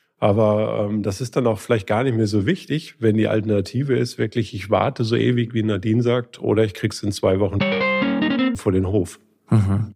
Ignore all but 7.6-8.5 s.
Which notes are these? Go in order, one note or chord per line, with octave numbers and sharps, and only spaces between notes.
G3 C#5
A#4
C5
A#3 C#4
D#4
C#4
C4